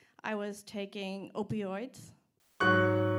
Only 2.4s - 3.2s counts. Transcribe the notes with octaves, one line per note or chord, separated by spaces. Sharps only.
G#2 F#3 C#6 F#6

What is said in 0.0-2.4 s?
I was taking opioids